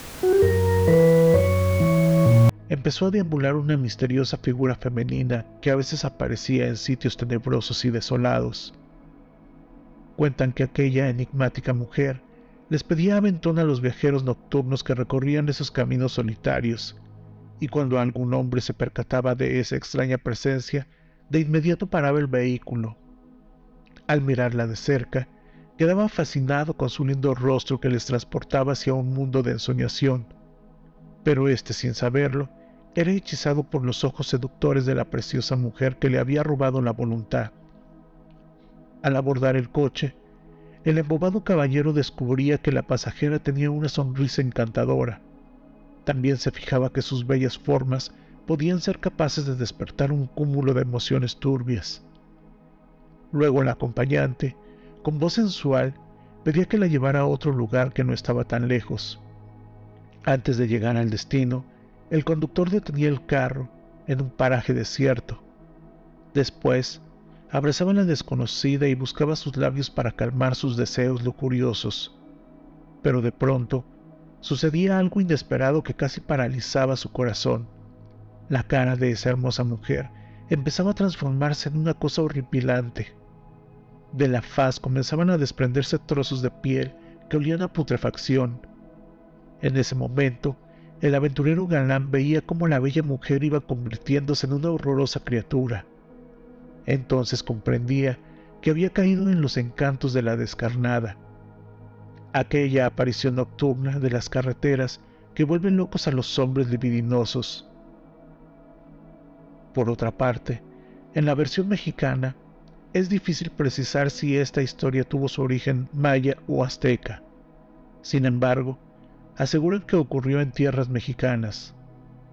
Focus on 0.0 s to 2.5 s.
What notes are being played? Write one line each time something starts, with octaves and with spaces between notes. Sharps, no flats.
F#4
G4
F#2 A#4
E3 B4
F#2 C#5
E3
A#2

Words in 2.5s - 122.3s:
empezó a deambular una misteriosa figura femenina que a veces aparecía en sitios tenebrosos y desolados. Cuentan que aquella enigmática mujer les pedía aventón a los viajeros nocturnos que recorrían esos caminos solitarios, y cuando algún hombre se percataba de esa extraña presencia, de inmediato paraba el vehículo. Al mirarla de cerca, quedaba fascinado con su lindo rostro que les transportaba hacia un mundo de ensoñación, pero éste, sin saberlo, era hechizado por los ojos seductores de la preciosa mujer que le había robado la voluntad. Al abordar el coche, el embobado caballero descubría que la pasajera tenía una sonrisa encantadora. También se fijaba que sus bellas formas podían ser capaces de despertar un cúmulo de emociones turbias. Luego el acompañante, con voz sensual, pedía que la llevara a otro lugar que no estaba tan lejos. Antes de llegar al destino, el conductor detenía el carro en un paraje desierto. Después, abrazaba a la desconocida y buscaba sus labios para calmar sus deseos lujuriosos. Pero de pronto sucedía algo inesperado que casi paralizaba su corazón. La cara de esa hermosa mujer empezaba a transformarse en una cosa horripilante. De la faz comenzaban a desprenderse trozos de piel que olían a putrefacción. En ese momento, el aventurero galán veía cómo la bella mujer iba convirtiéndose en una horrorosa criatura. Entonces comprendía que había caído en los encantos de la descarnada, aquella aparición nocturna de las carreteras que vuelven locos a los hombres libidinosos. Por otra parte, en la versión mexicana, es difícil precisar si esta historia tuvo su origen maya o azteca. Sin embargo, aseguran que ocurrió en tierras mexicanas.